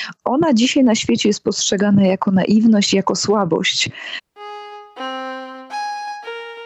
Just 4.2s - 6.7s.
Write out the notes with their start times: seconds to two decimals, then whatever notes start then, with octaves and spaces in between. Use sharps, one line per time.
4.37 G#4
4.97 C4
5.70 G#5
6.23 A#4